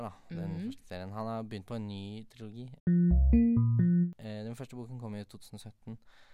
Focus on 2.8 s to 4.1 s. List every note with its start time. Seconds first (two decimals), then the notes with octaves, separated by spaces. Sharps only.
2.87 F3
3.11 C2
3.33 A#3
3.57 A#2
3.79 F3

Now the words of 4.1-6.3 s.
Eh, den første boken kom i 2017 eh,